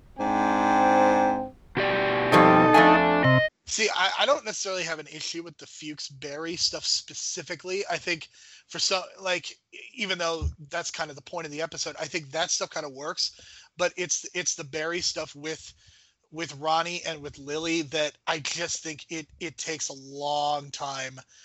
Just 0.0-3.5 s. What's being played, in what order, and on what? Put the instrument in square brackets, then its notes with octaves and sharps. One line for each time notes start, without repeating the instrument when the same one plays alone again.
[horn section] G#2 C4 D4 G5
[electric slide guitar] B2 G4 D5
[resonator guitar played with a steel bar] F2 G3 C4 [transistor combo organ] D#4 A4
[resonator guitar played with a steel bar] F2 A3 G#5 [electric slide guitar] D4
[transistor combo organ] C3 [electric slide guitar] D#5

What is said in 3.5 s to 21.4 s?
See, I, I don't necessarily have an issue with the Fuchs Barry stuff specifically. I think for some, like, even though that's kind of the point of the episode, I think that stuff kind of works. But it's it's the Barry stuff with with Ronnie and with Lily that I just think it it takes a long time